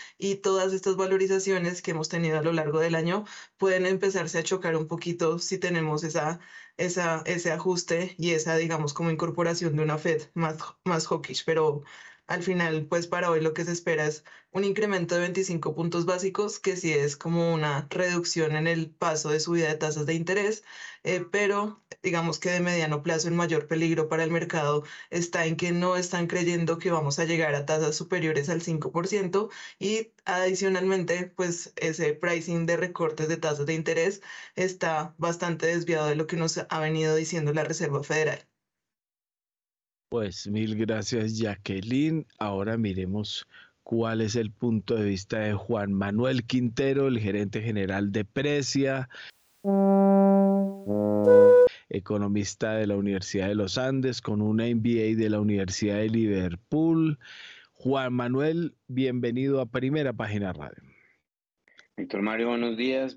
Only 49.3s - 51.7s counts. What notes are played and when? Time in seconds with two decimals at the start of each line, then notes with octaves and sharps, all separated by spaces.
49.66 G3
50.87 G#2
51.25 B4